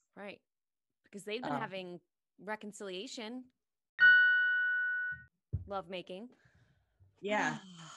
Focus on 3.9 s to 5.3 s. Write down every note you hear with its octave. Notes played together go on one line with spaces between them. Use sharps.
F#6 A#6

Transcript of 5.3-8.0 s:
lovemaking. Yeah.